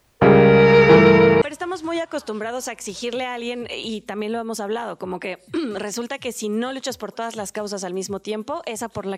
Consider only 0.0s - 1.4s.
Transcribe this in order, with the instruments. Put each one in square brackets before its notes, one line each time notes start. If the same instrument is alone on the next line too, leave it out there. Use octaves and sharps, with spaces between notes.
[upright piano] C#2 C#3 G3 [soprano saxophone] A#4
[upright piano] G2 E3 A3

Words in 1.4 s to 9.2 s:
pero estamos muy acostumbrados a exigirle a alguien y también lo hemos hablado, como que resulta que si no luchas por todas las causas al mismo tiempo, esa por la